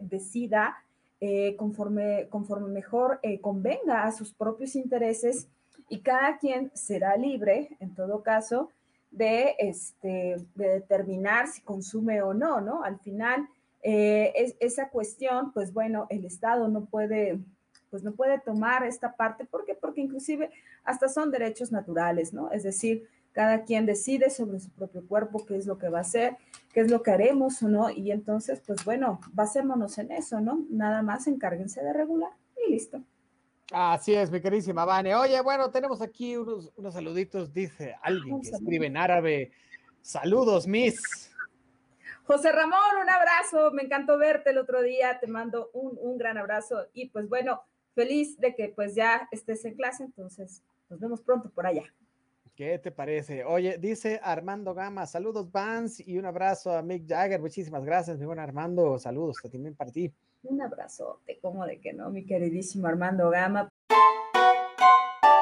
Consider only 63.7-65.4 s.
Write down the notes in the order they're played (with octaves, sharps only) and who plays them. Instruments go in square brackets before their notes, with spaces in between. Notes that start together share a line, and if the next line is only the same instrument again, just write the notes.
[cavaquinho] A4 E5 A5 C6
F#4 B4 F#5
B4 F#5 C6
E4 G4 D5 A5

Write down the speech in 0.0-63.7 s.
decida eh, conforme, conforme mejor eh, convenga a sus propios intereses y cada quien será libre, en todo caso, de, este, de determinar si consume o no, ¿no? Al final, eh, es, esa cuestión, pues bueno, el Estado no puede, pues no puede tomar esta parte, ¿por qué? Porque inclusive hasta son derechos naturales, ¿no? Es decir, cada quien decide sobre su propio cuerpo qué es lo que va a hacer, qué es lo que haremos o no, y entonces, pues bueno, basémonos en eso, ¿no? Nada más encárguense de regular y listo. Así es, mi queridísima Vane. Oye, bueno, tenemos aquí unos, unos saluditos, dice alguien que escribe en árabe. Saludos, Miss. José Ramón, un abrazo, me encantó verte el otro día, te mando un, un gran abrazo y pues bueno, feliz de que pues ya estés en clase, entonces nos vemos pronto por allá. ¿Qué te parece? Oye, dice Armando Gama, saludos Vans y un abrazo a Mick Jagger. Muchísimas gracias, mi buen Armando. Saludos también para ti. Un abrazote, como de que no, mi queridísimo Armando Gama.